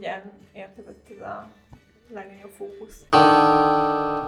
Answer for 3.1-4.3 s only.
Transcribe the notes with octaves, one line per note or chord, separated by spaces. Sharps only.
D3 D#3